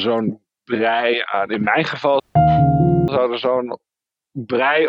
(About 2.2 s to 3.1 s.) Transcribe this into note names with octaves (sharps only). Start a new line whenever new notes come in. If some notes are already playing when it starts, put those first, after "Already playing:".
D#2 F5
C#3
F3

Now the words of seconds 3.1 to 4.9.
zou er zo'n brei